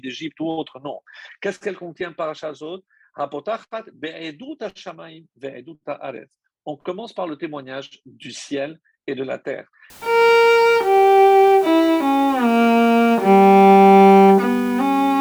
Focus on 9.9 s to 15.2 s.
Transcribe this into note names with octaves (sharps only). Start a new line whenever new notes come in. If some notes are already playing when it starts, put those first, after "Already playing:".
A#4
G4
E4
C#4
A#3
G3
B3
C#4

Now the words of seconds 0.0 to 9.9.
d'Égypte ou autre, non. Qu'est-ce qu'elle contient, paracha zot on commence par le témoignage du ciel et de la terre.